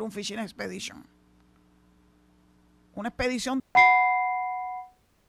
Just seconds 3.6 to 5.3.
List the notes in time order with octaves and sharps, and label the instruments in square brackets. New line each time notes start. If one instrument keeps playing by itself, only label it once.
[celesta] F#5 B5 C7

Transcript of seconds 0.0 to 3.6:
un fishing expedition. Una expedición